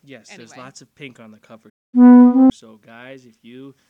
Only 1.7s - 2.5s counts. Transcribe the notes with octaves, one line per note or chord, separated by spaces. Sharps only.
B3
C4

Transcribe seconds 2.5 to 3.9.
So, guys, if you